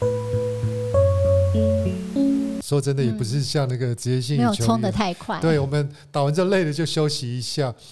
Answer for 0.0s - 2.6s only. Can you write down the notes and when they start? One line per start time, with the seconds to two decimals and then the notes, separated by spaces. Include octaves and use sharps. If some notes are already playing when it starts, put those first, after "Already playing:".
0.02 A2 B4
0.33 A2
0.63 A2
0.94 F#2 C#5
1.25 F#2
1.54 A3
1.86 F#3
2.16 C#4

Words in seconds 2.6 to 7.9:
说真的，也不是像那个职业性羽球冲的太快。对我们打完之后累了就休息一下。